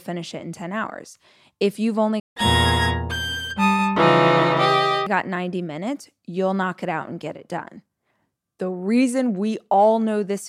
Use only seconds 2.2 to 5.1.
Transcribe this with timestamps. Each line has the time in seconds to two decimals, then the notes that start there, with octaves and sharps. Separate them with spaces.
2.37 E2 A#2 A#5 G#6 A#6
3.09 G6
3.56 G3 A5 D#6
3.96 C#3 E3 F3 D#4
4.57 G4 D#5